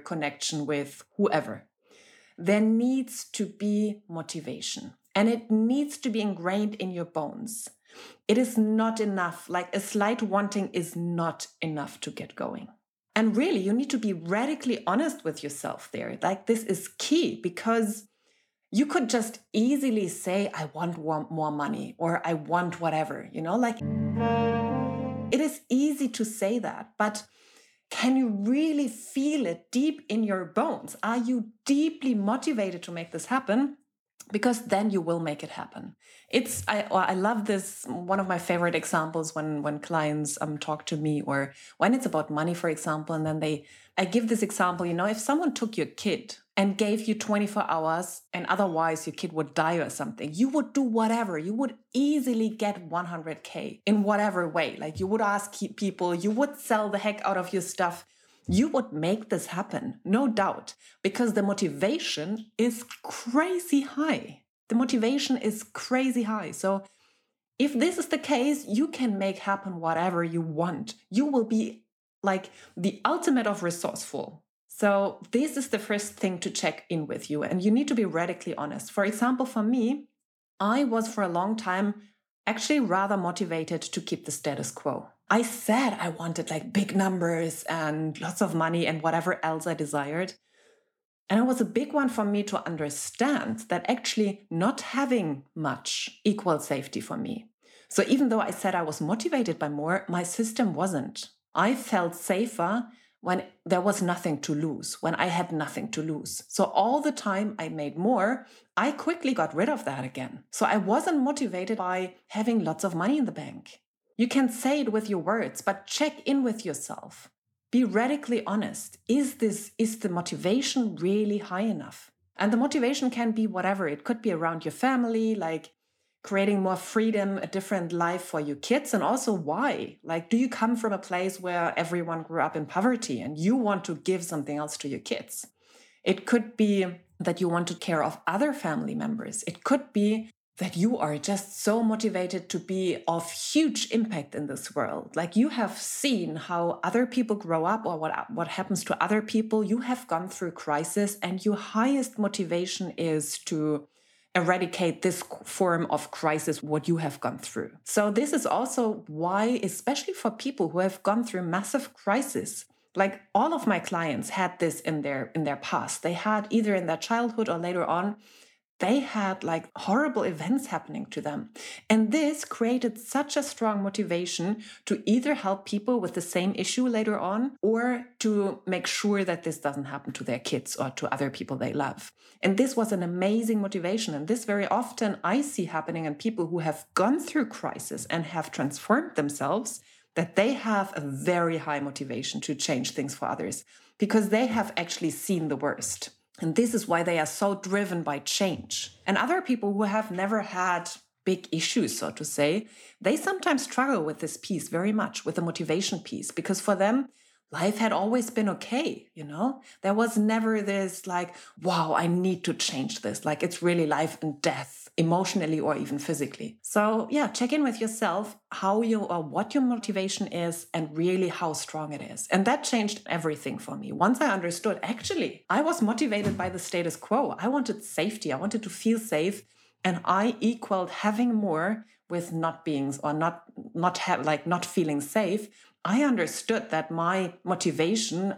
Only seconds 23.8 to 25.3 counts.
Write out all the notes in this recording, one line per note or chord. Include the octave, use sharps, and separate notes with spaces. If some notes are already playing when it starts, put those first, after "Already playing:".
Already playing: G2 D3 A3
A#3
C4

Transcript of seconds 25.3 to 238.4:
it is easy to say that, but can you really feel it deep in your bones? Are you deeply motivated to make this happen? because then you will make it happen. It's I I love this one of my favorite examples when when clients um talk to me or when it's about money for example and then they I give this example you know if someone took your kid and gave you 24 hours and otherwise your kid would die or something you would do whatever you would easily get 100k in whatever way like you would ask people you would sell the heck out of your stuff you would make this happen, no doubt, because the motivation is crazy high. The motivation is crazy high. So, if this is the case, you can make happen whatever you want. You will be like the ultimate of resourceful. So, this is the first thing to check in with you. And you need to be radically honest. For example, for me, I was for a long time actually rather motivated to keep the status quo. I said I wanted like big numbers and lots of money and whatever else I desired. And it was a big one for me to understand that actually not having much equals safety for me. So even though I said I was motivated by more, my system wasn't. I felt safer when there was nothing to lose, when I had nothing to lose. So all the time I made more, I quickly got rid of that again. So I wasn't motivated by having lots of money in the bank. You can say it with your words, but check in with yourself. Be radically honest. Is this, is the motivation really high enough? And the motivation can be whatever. It could be around your family, like creating more freedom, a different life for your kids? And also, why? Like, do you come from a place where everyone grew up in poverty and you want to give something else to your kids? It could be that you want to care of other family members. It could be that you are just so motivated to be of huge impact in this world. Like you have seen how other people grow up or what, what happens to other people. You have gone through crisis and your highest motivation is to eradicate this form of crisis what you have gone through. So this is also why especially for people who have gone through massive crisis Like all of my clients had this in their in their past. They had either in their childhood or later on they had like horrible events happening to them. And this created such a strong motivation to either help people with the same issue later on or to make sure that this doesn't happen to their kids or to other people they love. And this was an amazing motivation. And this very often I see happening in people who have gone through crisis and have transformed themselves that they have a very high motivation to change things for others because they have actually seen the worst. And this is why they are so driven by change. And other people who have never had big issues, so to say, they sometimes struggle with this piece very much, with the motivation piece, because for them, life had always been okay, you know? There was never this like, wow, I need to change this. Like it's really life and death emotionally or even physically. So yeah, check in with yourself how you or what your motivation is and really how strong it is. And that changed everything for me. Once I understood, actually, I was motivated by the status quo. I wanted safety. I wanted to feel safe. And I equaled having more with not being or not not have like not feeling safe. I understood that my motivation